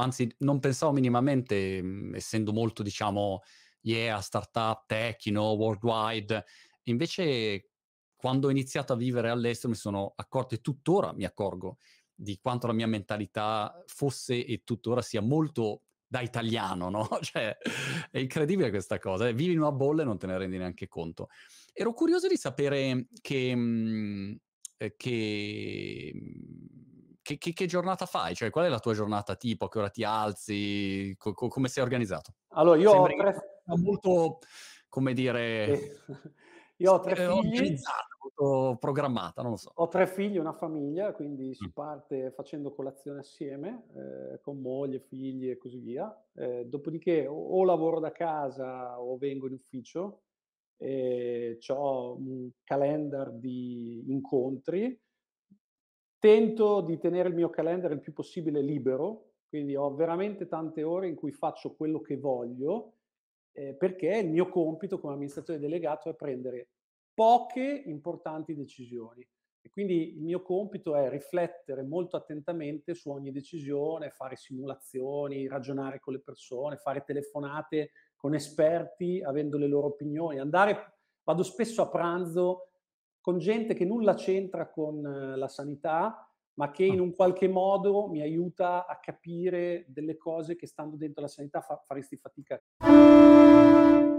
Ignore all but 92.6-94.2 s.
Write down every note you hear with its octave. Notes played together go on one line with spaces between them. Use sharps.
D4 E4